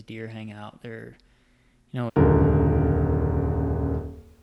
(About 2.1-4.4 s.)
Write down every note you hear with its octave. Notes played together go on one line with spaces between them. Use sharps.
D#1 C#2 F#2 D3 A#4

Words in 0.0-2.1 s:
deer hang out. They're, you know,